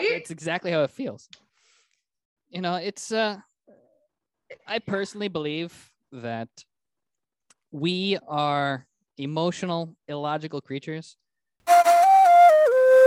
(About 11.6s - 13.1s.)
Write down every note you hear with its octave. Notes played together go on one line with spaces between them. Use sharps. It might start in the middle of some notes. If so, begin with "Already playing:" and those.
F5
F5
G5
F5
D#5
A#4
C5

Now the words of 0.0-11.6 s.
It's exactly how it feels. You know, it's. uh I personally believe that we are emotional, illogical creatures